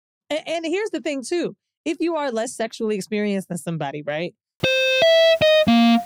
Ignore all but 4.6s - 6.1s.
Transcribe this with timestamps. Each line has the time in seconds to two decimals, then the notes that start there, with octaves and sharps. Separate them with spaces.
4.64 C5
5.02 E5
5.42 D#5
5.68 A#3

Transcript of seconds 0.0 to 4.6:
And, and here's the thing too: if you are less sexually experienced than somebody, right,